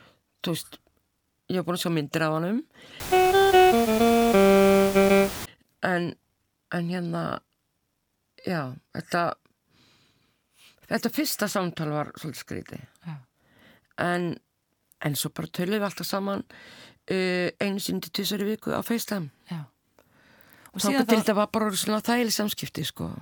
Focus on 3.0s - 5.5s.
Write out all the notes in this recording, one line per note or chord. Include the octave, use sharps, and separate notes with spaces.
F#4
G4
F#4
A#3
A3
A#3
G3
G3
G3